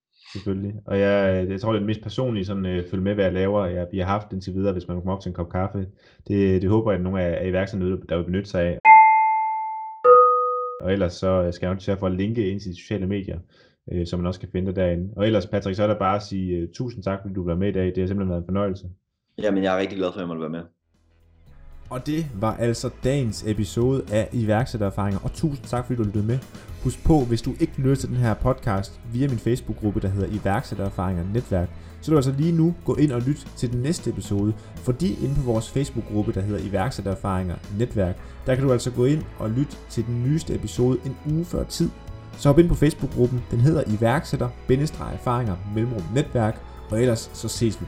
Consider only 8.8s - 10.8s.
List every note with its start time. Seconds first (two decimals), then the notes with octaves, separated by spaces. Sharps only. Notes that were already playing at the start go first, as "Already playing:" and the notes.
8.85 A5 C7 D#7
10.04 B4 D#6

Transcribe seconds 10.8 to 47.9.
Og ellers så skal jeg nok sørge for at linke ind til de sociale medier, øh, som man også kan finde derinde. Og ellers, Patrick, så er der bare at sige uh, tusind tak, fordi du var med i dag. Det har simpelthen været en fornøjelse. Jamen, jeg er rigtig glad for, at jeg måtte være med. Og det var altså dagens episode af iværksættererfaringer, og tusind tak fordi du lyttede med. Husk på, hvis du ikke lytter til den her podcast via min Facebook-gruppe, der hedder iværksættererfaringer netværk, så du altså lige nu gå ind og lytte til den næste episode, fordi inde på vores Facebook-gruppe, der hedder iværksættererfaringer netværk, der kan du altså gå ind og lytte til den nyeste episode en uge før tid. Så hop ind på Facebook-gruppen, den hedder iværksætter-erfaringer mellemrum netværk, og ellers så ses vi